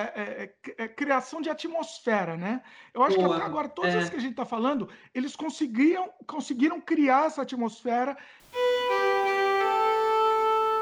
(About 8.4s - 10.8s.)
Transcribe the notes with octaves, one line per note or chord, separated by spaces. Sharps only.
B4
G4
G4
A4